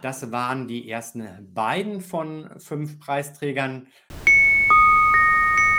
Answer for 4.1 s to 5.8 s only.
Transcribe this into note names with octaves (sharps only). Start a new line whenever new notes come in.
C#7
D#6
A#6
C#7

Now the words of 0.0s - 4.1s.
das waren die ersten beiden von fünf Preisträgern.